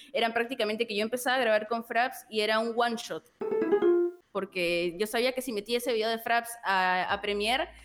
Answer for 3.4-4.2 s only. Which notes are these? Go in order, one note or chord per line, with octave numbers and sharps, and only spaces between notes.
A4
A4
E4
G#4
F4